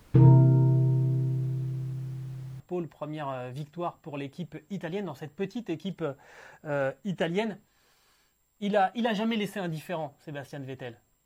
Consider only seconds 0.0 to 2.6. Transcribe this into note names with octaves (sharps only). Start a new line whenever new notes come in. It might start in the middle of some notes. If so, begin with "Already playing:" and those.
C3 E3 E4 A#4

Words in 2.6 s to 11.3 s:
pole, première euh, victoire pour l'équipe italienne, dans cette petite équipe euh, italienne. Il a, il a jamais laissé indifférent Sébastien Vettel.